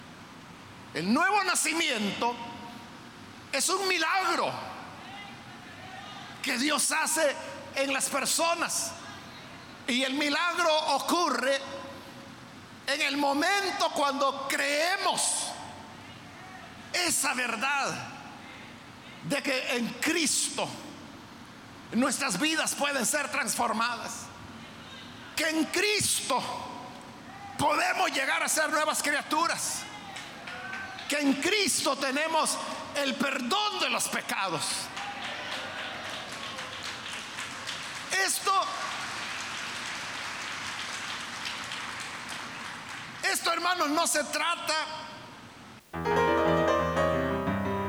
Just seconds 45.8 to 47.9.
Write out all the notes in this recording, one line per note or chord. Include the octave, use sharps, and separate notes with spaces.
E2
G#4 A#4
E2
A#4 C5
E3 D5
D#5
E2 D5
E2 D#5
C5 D5
E2
E2 C#5 D#5
C3
G3
G2
G3